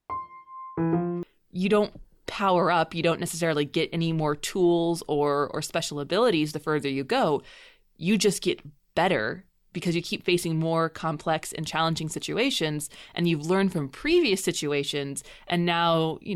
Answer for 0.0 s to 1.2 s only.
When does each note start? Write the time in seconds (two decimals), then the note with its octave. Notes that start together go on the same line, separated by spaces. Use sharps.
0.10 C6
0.77 E3
0.93 F3